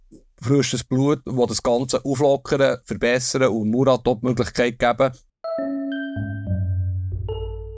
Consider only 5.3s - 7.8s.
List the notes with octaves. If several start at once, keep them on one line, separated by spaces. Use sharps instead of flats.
E5
C#4
G6
G#2
F#2
A1
A4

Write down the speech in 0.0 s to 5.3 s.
frisches Blut, die das Ganze auflockern, verbessern und Murat auch die Möglichkeit geben,